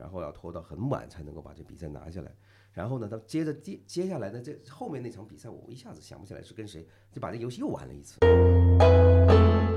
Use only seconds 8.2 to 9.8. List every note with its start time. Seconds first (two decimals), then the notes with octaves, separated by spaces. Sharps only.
8.22 F2 A#4
8.80 B4 E5 G#5
9.28 G#3 A3 A4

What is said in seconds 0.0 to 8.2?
然后要拖到很晚才能够把这比赛拿下来。然后呢，他接着接接下来呢，这后面那场比赛，我一下子想不起来是跟谁，就把这游戏又玩了一次，